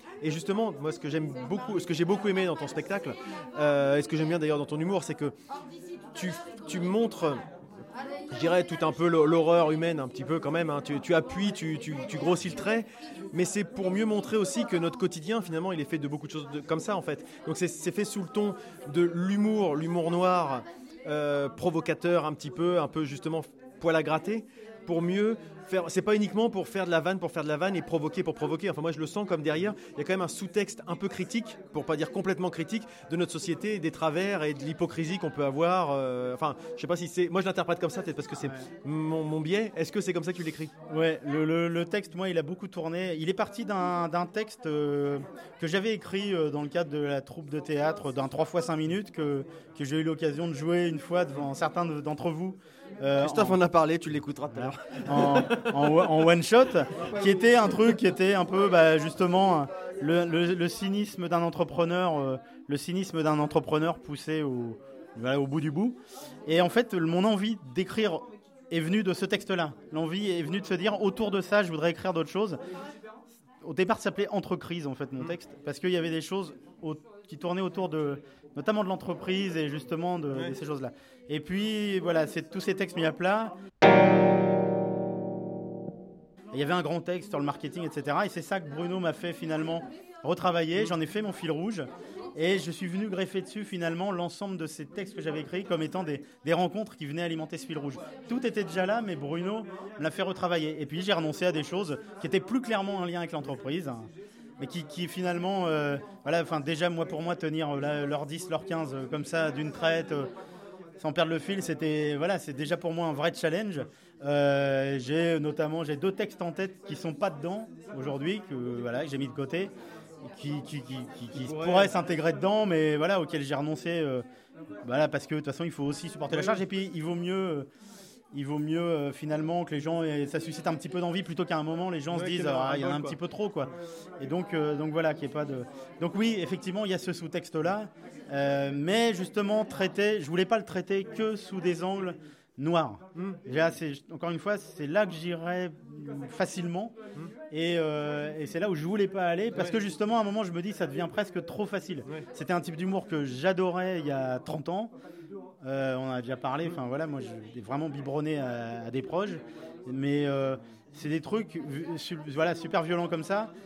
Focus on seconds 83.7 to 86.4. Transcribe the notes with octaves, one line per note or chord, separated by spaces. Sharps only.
A#2 D#3 F#3 G3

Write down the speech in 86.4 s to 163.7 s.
Il y avait un grand texte sur le marketing, etc. Et c'est ça que Bruno m'a fait finalement retravailler. J'en ai fait mon fil rouge. Et je suis venu greffer dessus finalement l'ensemble de ces textes que j'avais écrits comme étant des, des rencontres qui venaient alimenter ce fil rouge. Tout était déjà là, mais Bruno me l'a fait retravailler. Et puis j'ai renoncé à des choses qui étaient plus clairement en lien avec l'entreprise. hein, mais qui, qui finalement, euh, voilà, enfin déjà moi pour moi tenir euh, l'heure 10, l'heure 15 euh, comme ça d'une traite, sans perdre le fil, c'était voilà, c'est déjà pour moi un vrai challenge. Euh, j'ai notamment j'ai deux textes en tête qui sont pas dedans aujourd'hui que voilà que j'ai mis de côté, qui qui, qui, qui- qui pourraient s'intégrer dedans, mais voilà auxquels j'ai renoncé. euh, voilà parce que de toute façon il faut aussi supporter la charge et puis il vaut mieux. Euh, il vaut mieux euh, finalement que les gens et ça suscite un petit peu d'envie plutôt qu'à un moment les gens se disent ah, il y en a un petit peu trop quoi. Et donc euh, donc voilà qu'il y ait pas de donc oui effectivement il y a ce sous-texte là mais justement traité je voulais pas le traiter que sous des angles noirs. Déjà, c'est- encore une fois c'est là que j'irais facilement et, euh, et c'est là où je voulais pas aller parce que justement à un moment je me dis ça devient presque trop facile. C'était un type d'humour que j'adorais il y a 30 ans. Euh, on a déjà parlé, enfin voilà, moi j'ai vraiment biberonné à, des proches, mais euh, c'est des trucs voilà, super violents comme ça.